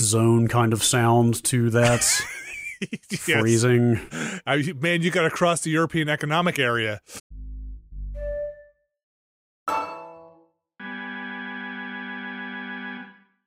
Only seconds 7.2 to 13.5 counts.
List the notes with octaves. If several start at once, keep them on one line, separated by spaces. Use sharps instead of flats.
G#1
G1
D5
E3 C#5 A5 E6
G3 B3 G#5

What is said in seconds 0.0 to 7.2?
zone kind of sound to that Yes. phrasing. I, man, you got to cross the European economic area.